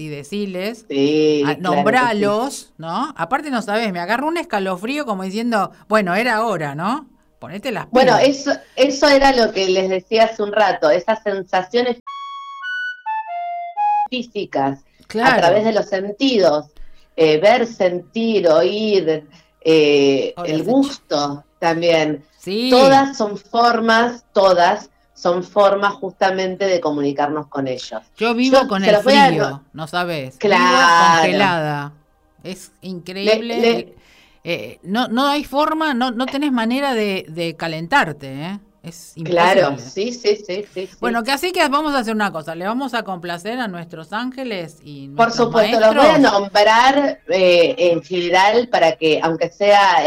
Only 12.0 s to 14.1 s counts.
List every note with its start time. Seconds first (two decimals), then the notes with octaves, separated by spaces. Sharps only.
12.07 C#6
12.62 F#6
13.06 A5
13.27 F5
13.76 G#5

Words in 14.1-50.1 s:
físicas Claro. a través de los sentidos, eh, ver, sentir, oír, eh, el gusto también. Sí, Todas son formas, todas son formas justamente de comunicarnos con ellos. yo vivo yo con el a- frío, no sabes. Claro. congelada. Es increíble. Le- le- Eh, no, no hay forma, no, no tenés manera de, de calentarte, ¿eh? Es imposible. Claro, sí, sí, sí, sí. Bueno, que así que vamos a hacer una cosa, le vamos a complacer a nuestros ángeles y Por supuesto, los voy a nombrar eh, en general para que, aunque sea